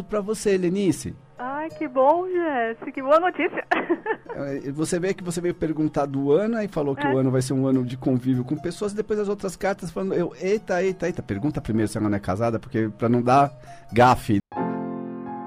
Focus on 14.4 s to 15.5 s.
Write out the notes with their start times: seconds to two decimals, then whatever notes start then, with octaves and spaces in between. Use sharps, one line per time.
14.52 G#5
14.56 C3 F3 A3 C4 F4 A5
15.26 G#5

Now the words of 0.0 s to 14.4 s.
para você, Lenice. Ai, que bom, Jéssica. Que boa notícia. Eh, Você vê que você veio perguntar do ano e falou que É. o ano vai ser um ano de convívio com pessoas, e depois as outras cartas falando, eu, eita, eita, eita, pergunta primeiro se ela não é casada, porque para não dar gafe,